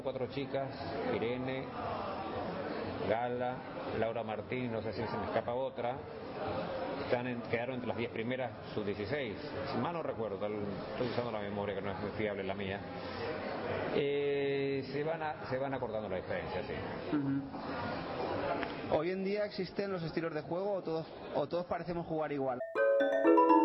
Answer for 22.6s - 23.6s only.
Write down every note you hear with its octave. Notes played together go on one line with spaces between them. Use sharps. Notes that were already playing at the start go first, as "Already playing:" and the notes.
Already playing: E5
F#4 A4 C#5
C#4 D#5
E5
E4 G#4 B4
B5
D#4 B5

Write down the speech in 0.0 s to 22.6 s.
o cuatro chicas, Irene, Gala, Laura Martín, no sé si se me escapa otra, están quedaron entre las 10 primeras sub-16. Si mal no recuerdo, estoy usando la memoria que no es muy fiable la mía. Eh, se, van a, se van acortando la diferencia, sí. Hoy en día existen los estilos de juego o todos, o todos parecemos jugar igual,